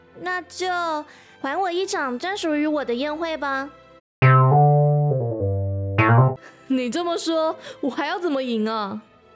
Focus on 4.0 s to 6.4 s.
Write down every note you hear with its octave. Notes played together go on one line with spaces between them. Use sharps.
C3
D3
C3
A#2
A2
G2
A2
A#2
C3